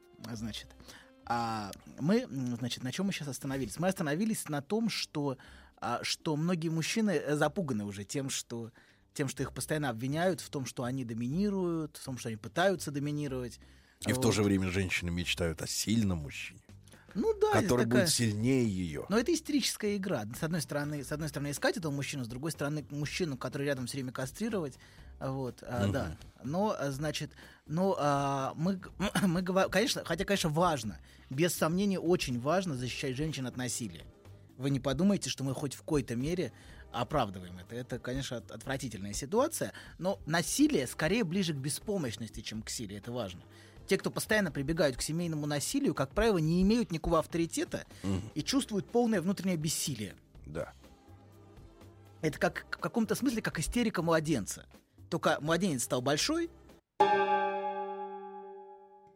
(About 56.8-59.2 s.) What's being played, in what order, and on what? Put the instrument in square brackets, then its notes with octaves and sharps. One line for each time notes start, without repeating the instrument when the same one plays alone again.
[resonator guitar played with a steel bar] G3 [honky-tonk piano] G#5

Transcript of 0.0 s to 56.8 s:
А, Значит, а мы, значит, на чем мы сейчас остановились? Мы остановились на том, что, что многие мужчины э, запуганы уже тем, что тем, что их постоянно обвиняют в том, что они доминируют, в том, что они пытаются доминировать. И в то Вот. же время женщины мечтают о сильном мужчине, ну, да, который такая- будет сильнее ее. Но это истерическая игра. С одной стороны, с одной стороны искать этого мужчину, с другой стороны мужчину, который рядом все время кастрировать. Вот, а, Мгм. да. Но, а, значит, но а, мы, мы говорим, конечно, хотя, конечно, важно, без сомнения, очень важно защищать женщин от насилия. Вы не подумайте, что мы хоть в какой-то мере оправдываем это. Это, конечно, от- отвратительная ситуация, но насилие скорее ближе к беспомощности, чем к силе. Это важно. Те, кто постоянно прибегают к семейному насилию, как правило, не имеют никакого авторитета Мгм. и чувствуют полное внутреннее бессилие. Да. Это как в каком-то смысле как истерика младенца. Только младенец стал большой